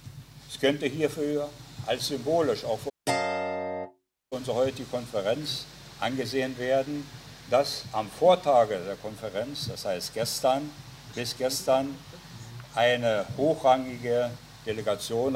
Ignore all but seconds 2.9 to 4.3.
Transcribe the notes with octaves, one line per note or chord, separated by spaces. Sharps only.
F#2 D#5 F5 A5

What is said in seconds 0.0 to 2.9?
Es könnte hierfür als symbolisch auch für